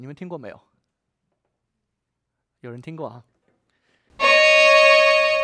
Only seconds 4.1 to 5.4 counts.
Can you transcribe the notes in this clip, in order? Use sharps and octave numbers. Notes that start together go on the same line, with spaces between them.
C#5 D#5